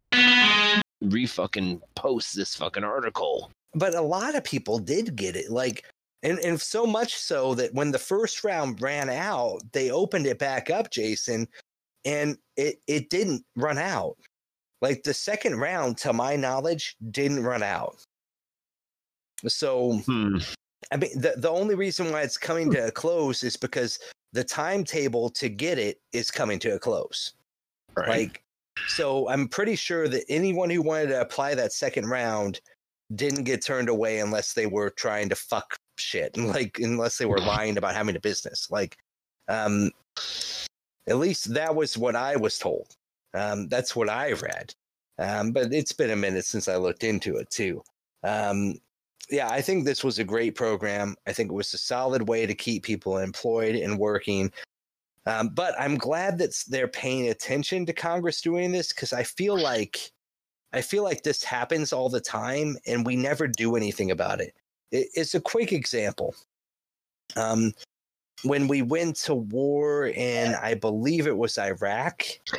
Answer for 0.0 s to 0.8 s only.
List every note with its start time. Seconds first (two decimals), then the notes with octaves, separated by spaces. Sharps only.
0.13 B3
0.27 B3
0.42 G#3